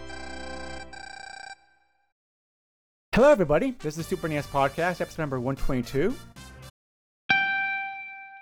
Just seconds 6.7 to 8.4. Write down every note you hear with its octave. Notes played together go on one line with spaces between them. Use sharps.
G5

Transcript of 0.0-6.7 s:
Hello, everybody. This is the Super NES Podcast, episode number 122.